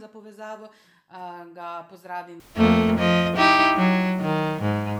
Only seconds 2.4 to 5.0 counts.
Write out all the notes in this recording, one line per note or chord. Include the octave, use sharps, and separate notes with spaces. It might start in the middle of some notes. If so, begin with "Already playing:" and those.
F2 A3 A#3
F3 D#5
D#4 E4 G4
F#3
D#3
G#2